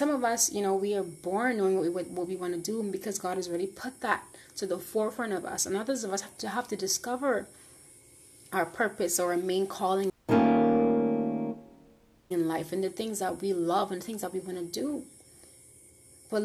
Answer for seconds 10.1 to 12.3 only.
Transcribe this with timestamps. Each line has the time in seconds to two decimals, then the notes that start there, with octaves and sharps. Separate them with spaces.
10.29 D#3 G3 A3 A#3 C#4 F4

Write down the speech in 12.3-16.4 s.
in life and the things that we love and the things that we want to do. But